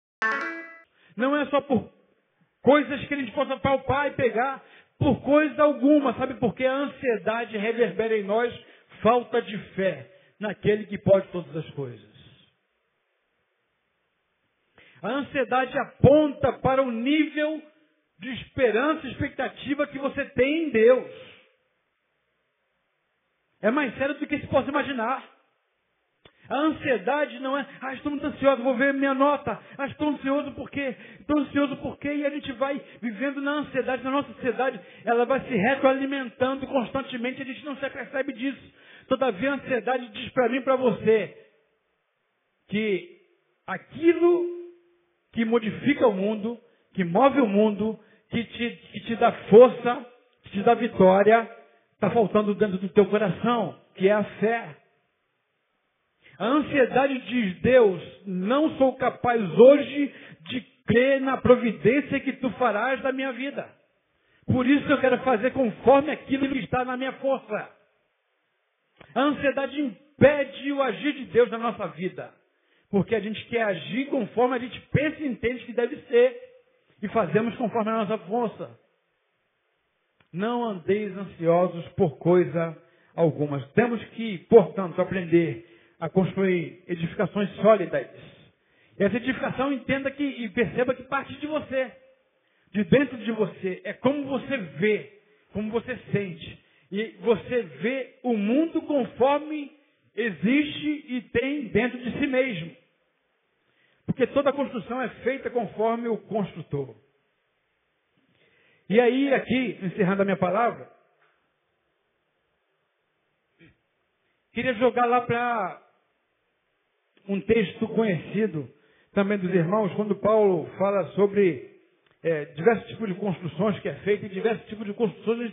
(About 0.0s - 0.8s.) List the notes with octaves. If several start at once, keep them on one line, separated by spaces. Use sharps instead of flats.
A3
C#4
E4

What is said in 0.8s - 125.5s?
Não é só por coisas que a gente possa palpar e pegar, por coisa alguma. Sabe por que a ansiedade reverbera em nós falta de fé naquele que pode todas as coisas. A ansiedade aponta para o nível de esperança e expectativa que você tem em Deus. É mais sério do que se possa imaginar. A ansiedade não é, ah, estou muito ansioso, vou ver minha nota. Ah, estou ansioso por quê? Estou ansioso por quê? E a gente vai vivendo na ansiedade, na nossa ansiedade, ela vai se retroalimentando constantemente, a gente não se percebe disso. Todavia a ansiedade diz para mim e para você que aquilo que modifica o mundo, que move o mundo, que te, que te dá força, que te dá vitória, está faltando dentro do teu coração, que é a fé. A ansiedade diz, Deus, não sou capaz hoje de crer na providência que tu farás da minha vida. Por isso eu quero fazer conforme aquilo que está na minha força. A ansiedade impede o agir de Deus na nossa vida. Porque a gente quer agir conforme a gente pensa e entende que deve ser. E fazemos conforme a nossa força. Não andeis ansiosos por coisa alguma. Temos que, portanto, aprender a construir edificações sólidas. E essa edificação entenda que e perceba que parte de você. De dentro de você. É como você vê, como você sente. E você vê o mundo conforme existe e tem dentro de si mesmo. Porque toda construção é feita conforme o construtor. E aí, aqui, encerrando a minha palavra, queria jogar lá para um texto conhecido também dos irmãos, quando Paulo fala sobre é, diversos tipos de construções que é feito e diversos tipos de construções a gente